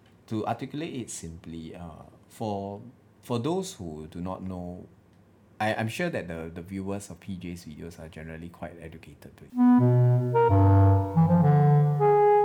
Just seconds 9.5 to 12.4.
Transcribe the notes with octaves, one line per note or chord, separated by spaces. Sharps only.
B3
B2
A#4
G2
E3
F3
D3
G#4